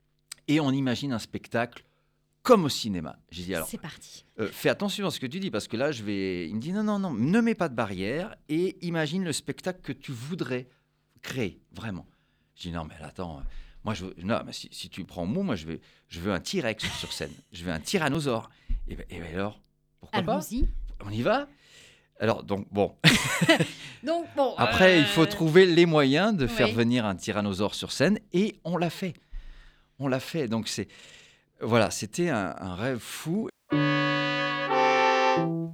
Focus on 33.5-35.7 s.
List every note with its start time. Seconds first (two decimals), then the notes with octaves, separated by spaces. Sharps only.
33.72 D3 B3 C#5
34.68 C4 F#4 G4 A4 A5
35.36 E3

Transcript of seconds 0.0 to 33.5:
et on imagine un spectacle comme au cinéma. J'ai dit alors, C'est parti. euh, fais attention à ce que tu dis parce que là, je vais. Il me dit non, non, non, ne mets pas de barrière et imagine le spectacle que tu voudrais créer, vraiment. Je dis non, mais attends, euh, moi, je veux... non, mais si, si tu prends mot, moi, je veux, je veux un T-Rex sur scène, je veux un tyrannosaure. Et, ben, et ben alors, pourquoi pas. On y va? Alors, donc, bon, Donc, bon. après, il euh, faut trouver les moyens de faire venir un tyrannosaure sur scène et on l'a fait. On l'a fait. Donc, c'est. Voilà, c'était un, un rêve fou.